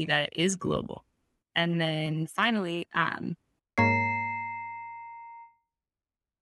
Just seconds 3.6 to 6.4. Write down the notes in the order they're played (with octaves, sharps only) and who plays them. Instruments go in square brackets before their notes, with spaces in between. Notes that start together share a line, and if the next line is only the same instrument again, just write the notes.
[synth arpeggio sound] G#2 A#3 C#5 [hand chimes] A#5 C7